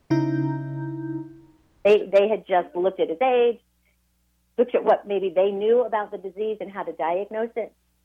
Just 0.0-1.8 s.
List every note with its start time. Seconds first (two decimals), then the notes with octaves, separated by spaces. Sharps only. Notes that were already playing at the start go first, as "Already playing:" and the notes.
0.10 C#3 D#4 E4 A#5 G6